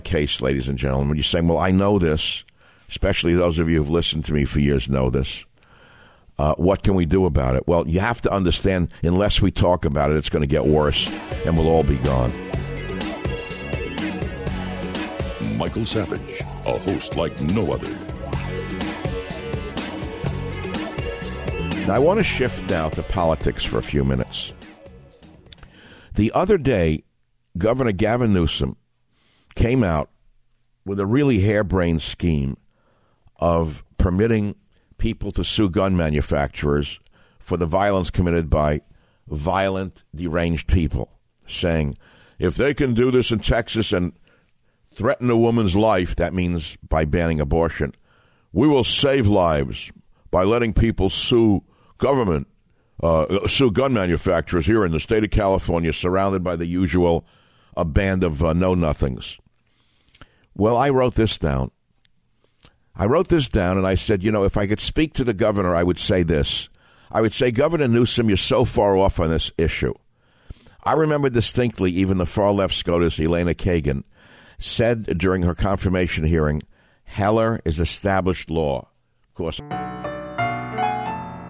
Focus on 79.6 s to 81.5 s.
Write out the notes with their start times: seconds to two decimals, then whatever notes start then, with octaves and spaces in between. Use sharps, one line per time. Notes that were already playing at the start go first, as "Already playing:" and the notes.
Already playing: D3
79.71 B1 F#5
80.04 B1 D5
80.38 B2 F5
80.72 A3
80.78 F#5
80.82 G#5
81.06 F1 A5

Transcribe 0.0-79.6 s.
case, ladies and gentlemen. When you're saying, well, I know this, especially those of you who've listened to me for years know this. Uh, what can we do about it? Well, you have to understand, unless we talk about it, it's going to get worse and we'll all be gone. Michael Savage, a host like no other. Now, I want to shift now to politics for a few minutes. The other day, Governor Gavin Newsom came out with a really harebrained scheme of permitting people to sue gun manufacturers for the violence committed by violent, deranged people, saying, if they can do this in Texas and threaten a woman's life, that means by banning abortion, we will save lives by letting people sue government, uh, sue gun manufacturers here in the state of California, surrounded by the usual a band of uh, know nothings. Well, I wrote this down. I wrote this down and I said, you know, if I could speak to the governor, I would say this. I would say, Governor Newsom, you're so far off on this issue. I remember distinctly even the far left SCOTUS, Elena Kagan, said during her confirmation hearing, Heller is established law. Of course,